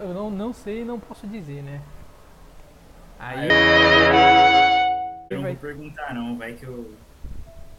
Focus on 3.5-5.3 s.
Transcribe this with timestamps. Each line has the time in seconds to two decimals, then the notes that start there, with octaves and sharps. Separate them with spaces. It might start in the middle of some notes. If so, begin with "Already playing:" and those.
Already playing: E2 C#3 E3 D#5
4.12 F#5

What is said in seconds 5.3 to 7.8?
eu não vai, vou perguntar não, vai que eu.